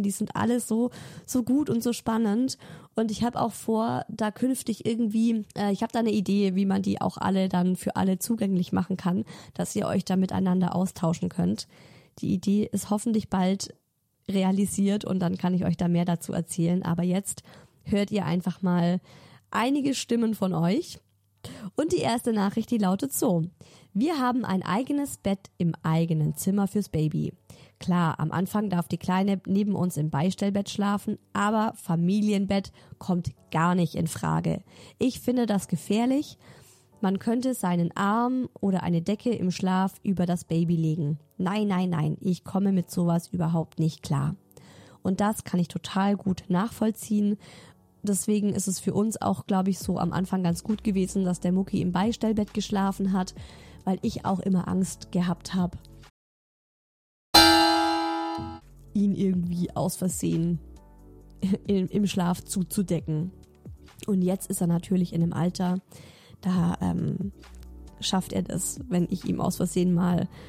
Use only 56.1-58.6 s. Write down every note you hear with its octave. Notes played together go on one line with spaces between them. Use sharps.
E4 G#4 D5 F5 G5 A#5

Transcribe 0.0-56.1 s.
Die sind alle so so gut und so spannend. Und ich habe auch vor, da künftig irgendwie, äh, ich habe da eine Idee, wie man die auch alle dann für alle zugänglich machen kann, dass ihr euch da miteinander austauschen könnt. Die Idee ist hoffentlich bald realisiert und dann kann ich euch da mehr dazu erzählen. Aber jetzt hört ihr einfach mal einige Stimmen von euch und die erste Nachricht, die lautet so. Wir haben ein eigenes Bett im eigenen Zimmer fürs Baby. Klar, am Anfang darf die Kleine neben uns im Beistellbett schlafen, aber Familienbett kommt gar nicht in Frage. Ich finde das gefährlich. Man könnte seinen Arm oder eine Decke im Schlaf über das Baby legen. Nein, nein, nein, ich komme mit sowas überhaupt nicht klar. Und das kann ich total gut nachvollziehen, deswegen ist es für uns auch, glaube ich, so am Anfang ganz gut gewesen, dass der Mucki im Beistellbett geschlafen hat, weil ich auch immer Angst gehabt habe,